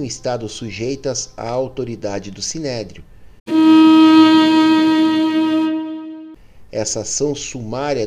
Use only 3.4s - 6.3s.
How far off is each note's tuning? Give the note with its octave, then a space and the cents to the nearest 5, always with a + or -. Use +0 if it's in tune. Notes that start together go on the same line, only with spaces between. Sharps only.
D#4 +30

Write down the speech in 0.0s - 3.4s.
estado sujeitas à autoridade do Sinédrio.